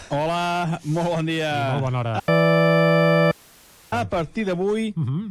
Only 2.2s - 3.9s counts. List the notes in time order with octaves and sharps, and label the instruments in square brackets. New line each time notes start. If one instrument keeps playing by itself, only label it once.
[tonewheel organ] E3 D5